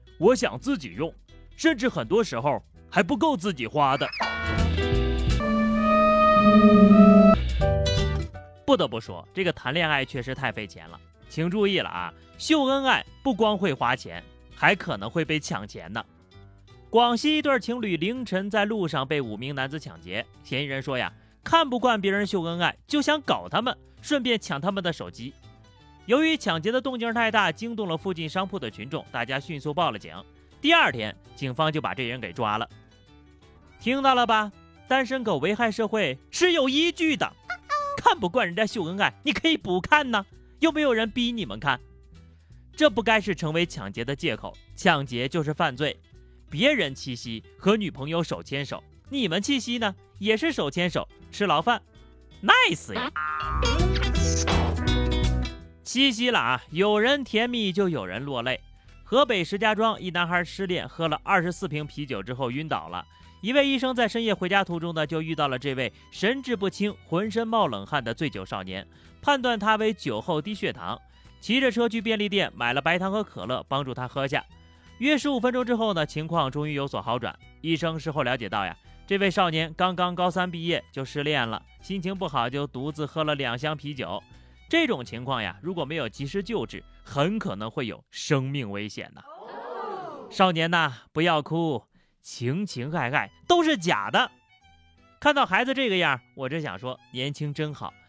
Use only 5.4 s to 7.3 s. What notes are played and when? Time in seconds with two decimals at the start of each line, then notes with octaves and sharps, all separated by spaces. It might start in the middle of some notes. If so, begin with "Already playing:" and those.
Already playing: A3 D5
5.80 D#5
6.36 G#3
6.46 A3
6.54 G#3
6.74 G3
6.87 G#3 E5
7.01 G3